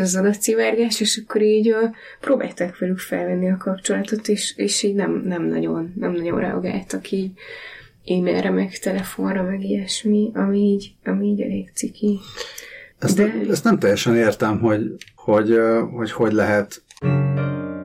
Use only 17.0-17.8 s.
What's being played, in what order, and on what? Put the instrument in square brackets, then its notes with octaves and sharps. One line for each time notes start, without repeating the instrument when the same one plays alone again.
[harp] F#2 C#3 F#3 D4 B6 E7
A#4 C5 D5 D#5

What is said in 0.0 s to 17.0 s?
az adatszivárgás, és akkor így próbálták velük felvenni a kapcsolatot, és, és így nem, nem, nagyon, nem nagyon reagáltak így e-mailre, meg telefonra, meg ilyesmi, ami így, ami így elég ciki. Ezt, De... ezt nem teljesen értem, hogy hogy, hogy hogy lehet